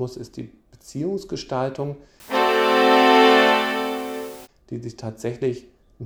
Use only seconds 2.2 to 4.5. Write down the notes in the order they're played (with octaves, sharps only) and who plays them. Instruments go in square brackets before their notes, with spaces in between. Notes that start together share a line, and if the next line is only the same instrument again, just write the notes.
[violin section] A3 C4 F#4 A4 D5 A5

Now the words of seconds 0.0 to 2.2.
muss, ist die Beziehungsgestaltung,